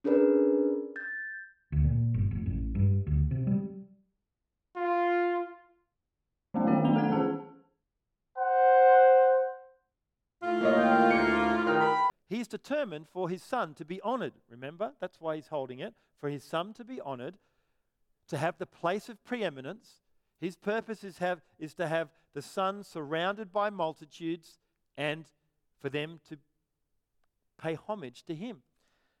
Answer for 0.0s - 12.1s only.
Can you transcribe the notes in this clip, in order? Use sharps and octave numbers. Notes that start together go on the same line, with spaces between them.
C#4 D4 G#4 A#4 B4 D5
G6 A6
D2
A#2
G1
F1
A1
G2
D2
C3
G3
F4
E3 F#3 A3 B3 C#4
D#3 E3 B3 F#4 C#5 G5
F#3 A3 B3 D4 F7 G7
A4 F#5 G#6
E3 C#4 G#4 A5
C5 F#5
A2 F4
A#3 C#5 D#5
D#2 D#3 G5
D2 A#3 C#7
D#3 D#4 G5 F6
B5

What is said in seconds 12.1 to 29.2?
he's determined for his son to be honored. Remember? That's why he's holding it. For his son to be honored, to have the place of preeminence, his purpose is, have, is to have the Son surrounded by multitudes and for them to pay homage to him.